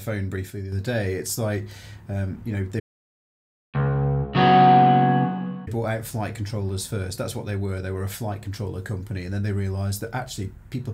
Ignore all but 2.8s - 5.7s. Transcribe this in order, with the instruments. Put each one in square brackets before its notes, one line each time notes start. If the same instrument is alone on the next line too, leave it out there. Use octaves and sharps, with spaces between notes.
[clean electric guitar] C#2
C#3 F#3 B3 F#4